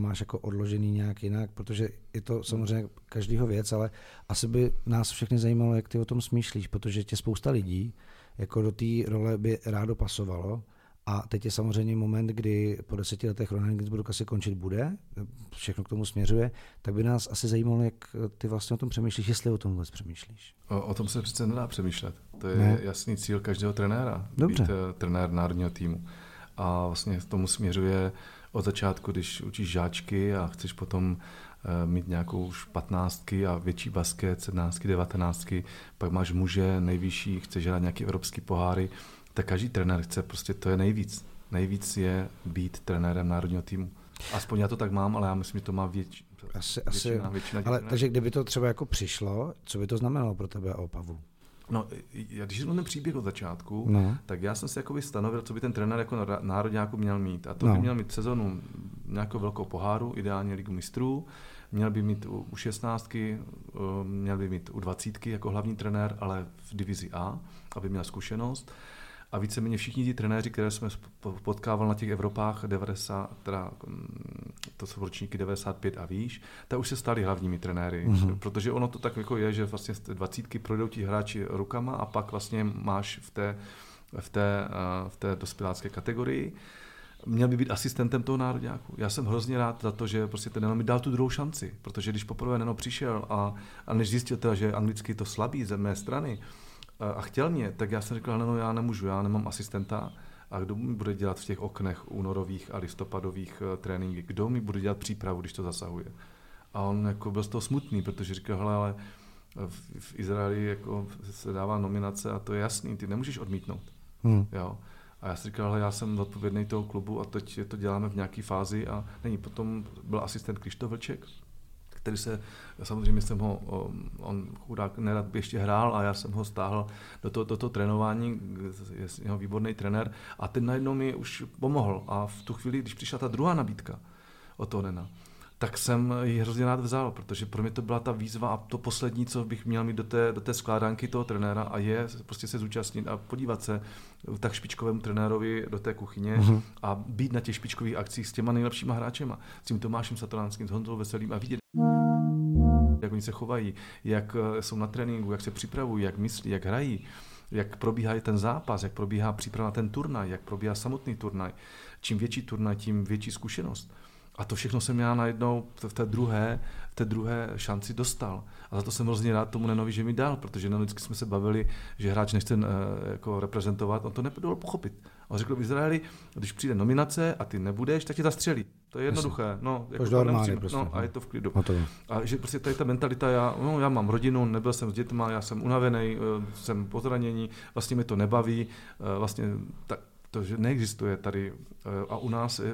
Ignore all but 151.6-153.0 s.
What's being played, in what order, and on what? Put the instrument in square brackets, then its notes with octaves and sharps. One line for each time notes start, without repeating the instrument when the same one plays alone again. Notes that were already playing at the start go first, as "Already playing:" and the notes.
[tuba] D#3 [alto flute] A#3
[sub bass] D2 [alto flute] A#3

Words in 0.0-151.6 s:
máš jako odložený nějak jinak, protože je to samozřejmě každýho věc, ale asi by nás všechny zajímalo, jak ty o tom smýšlíš, protože tě spousta lidí jako do té role by rádo pasovalo, a teď je samozřejmě moment, kdy po deseti letech Ronan Ginsburg asi končit bude, všechno k tomu směřuje, tak by nás asi zajímalo, jak ty vlastně o tom přemýšlíš, jestli o tom vůbec přemýšlíš. O, o tom se přece nedá přemýšlet. To je ne. jasný cíl každého trenéra, Dobře. být uh, trenér národního týmu. a vlastně tomu směřuje od začátku, když učíš žáčky a chceš potom eh, mít nějakou už patnáctky a větší basket, sednáctky, devatenáctky, pak máš muže nejvyšší, chceš hrát nějaký evropský poháry, tak každý trenér chce, prostě to je nejvíc. Nejvíc je být trenérem národního týmu. Aspoň já to tak mám, ale já myslím, že to má větší, asi, většina, asi, většina ale, takže kdyby to třeba jako přišlo, co by to znamenalo pro tebe a Opavu? No, já, když jsem ten příběh od začátku, no. tak já jsem si jakoby stanovil, co by ten trenér jako národňáku měl mít. A to no. by měl mít sezonu nějakou velkou poháru, ideálně ligu mistrů, měl by mít u 16, eh, měl by mít u 20 jako hlavní trenér, ale v divizi A, aby měl zkušenost. A víceméně všichni ti trenéři, které jsme potkával na těch Evropách 90, teda, mm, to jsou ročníky 95 a výš, tak už se stali hlavními trenéry. Mm-hmm. Protože ono to tak jako je, že vlastně z dvacítky projdou ti hráči rukama a pak vlastně máš v té, v té, eh, v té dospělácké kategorii měl by být asistentem toho národňáku. Já jsem hrozně rád za to, že prostě ten Neno mi dal tu druhou šanci, protože když poprvé Neno přišel a, a než zjistil teda, že anglicky to slabý ze mé strany, a chtěl mě, tak já jsem říkal, no já nemůžu, já nemám asistenta, a kdo mi bude dělat v těch oknech únorových a listopadových uh, tréninky, kdo mi bude dělat přípravu, když to zasahuje. A on jako byl z toho smutný, protože říkal, hele, ale v, v Izraeli jako se dává nominace a to je jasný, ty nemůžeš odmítnout. Hmm. Jo. A já si říkal, ale já jsem odpovědný toho klubu a teď to děláme v nějaké fázi a není. Potom byl asistent Krištof Vlček, který se, samozřejmě jsem ho, on chudák nerad ještě hrál a já jsem ho stáhl do toho, toho trénování, je jeho výborný trenér a ten najednou mi už pomohl. A v tu chvíli, když přišla ta druhá nabídka od toho Nena, tak jsem ji hrozně rád vzal, protože pro mě to byla ta výzva a to poslední, co bych měl mít do té, do té skládanky toho trenéra a je prostě se zúčastnit a podívat se tak špičkovému trenérovi do té kuchyně uh-huh. a být na těch špičkových akcích s těma nejlepšíma hráčema, s tím Tomášem Satoránským, s Honzou Veselým a vidět,